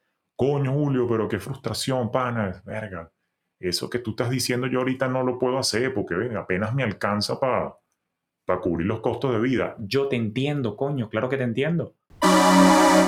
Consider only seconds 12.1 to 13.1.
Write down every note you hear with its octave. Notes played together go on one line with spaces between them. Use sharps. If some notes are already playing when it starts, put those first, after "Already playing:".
F#3 C#4 D#4 D5 B5